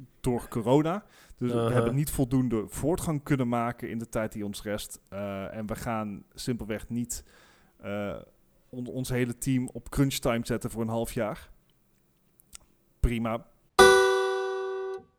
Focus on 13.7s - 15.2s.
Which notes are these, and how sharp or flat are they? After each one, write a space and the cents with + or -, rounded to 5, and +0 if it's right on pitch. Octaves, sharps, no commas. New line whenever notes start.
G4 -45 B4 +0 D6 +0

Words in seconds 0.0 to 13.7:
door corona. Dus we Uh-huh. hebben niet voldoende voortgang kunnen maken in de tijd die ons rest. Eh, en we gaan simpelweg niet eh, on- ons hele team op crunch time zetten voor een half jaar. Prima,